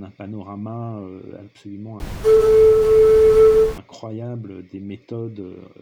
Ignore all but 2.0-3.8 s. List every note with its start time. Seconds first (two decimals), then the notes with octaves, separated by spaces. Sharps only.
2.25 A4
2.39 A4
2.81 A4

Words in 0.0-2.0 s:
un panorama absolument